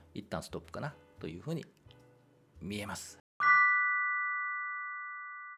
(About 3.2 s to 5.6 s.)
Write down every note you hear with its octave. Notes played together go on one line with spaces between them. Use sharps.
D6 F#6 B6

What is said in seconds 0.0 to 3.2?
一旦ストップかなというふうに見えます。